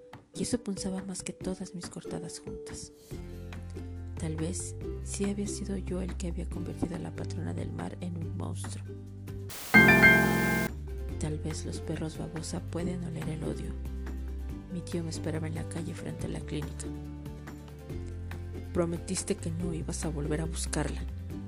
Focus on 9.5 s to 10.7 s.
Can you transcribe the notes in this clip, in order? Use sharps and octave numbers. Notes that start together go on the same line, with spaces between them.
C2 C3 F3 A3 G6 C7
A6 D7
G6 C7